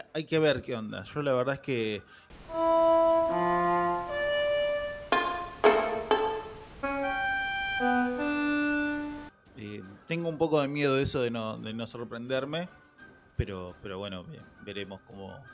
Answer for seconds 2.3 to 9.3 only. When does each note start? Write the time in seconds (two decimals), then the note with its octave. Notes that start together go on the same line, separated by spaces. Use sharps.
2.52 E4
3.30 F3
4.09 D5
5.12 F4
5.64 A3 A#3 A4
6.11 A4
6.83 C#4
7.04 G5
7.80 B3
8.19 D4